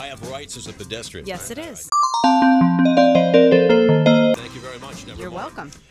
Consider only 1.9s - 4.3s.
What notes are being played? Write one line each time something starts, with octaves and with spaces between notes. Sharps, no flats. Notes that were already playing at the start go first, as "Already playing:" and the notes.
D6
C6
A#5
C4 F5 A5
C4
F3
C4
D#5
C4 D5 F5
F3 C5 D#5
C4 A#4 D5
F3 A4 C5
A#3 A4 C5
D#3
A#3 C5 D#5